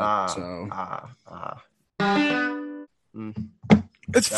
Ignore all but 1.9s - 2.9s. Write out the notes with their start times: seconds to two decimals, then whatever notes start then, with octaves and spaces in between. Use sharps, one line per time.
2.00 G3
2.16 D4
2.30 B3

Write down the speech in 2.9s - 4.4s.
Mm. it's Yeah.